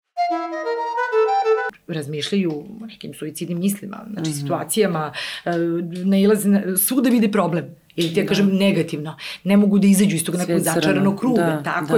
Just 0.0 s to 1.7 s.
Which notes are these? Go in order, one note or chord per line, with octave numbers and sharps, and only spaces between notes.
F5
E4
D#5
A#4
A#5
B4
A4
G5
A4
B4